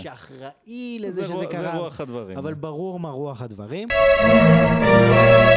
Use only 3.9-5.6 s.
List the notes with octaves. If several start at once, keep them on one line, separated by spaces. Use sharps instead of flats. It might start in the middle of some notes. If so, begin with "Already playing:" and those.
Already playing: C#5 E5
A2 E3 A#3
A#2 G3 A#3 A#4 D5
C#5 E5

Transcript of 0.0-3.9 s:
שאחראי לזה זה שזה רוח- קרה. זה רוח הדברים. אבל ברור מה רוח הדברים.